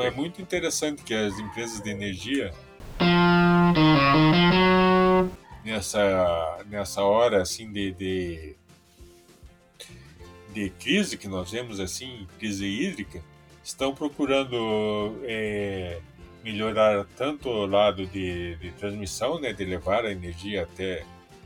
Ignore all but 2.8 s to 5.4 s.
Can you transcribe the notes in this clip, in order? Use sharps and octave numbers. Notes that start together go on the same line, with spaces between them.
F3
D#3
C#3
D#3
F3
F#3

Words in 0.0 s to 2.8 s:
é muito interessante que as empresas de energia,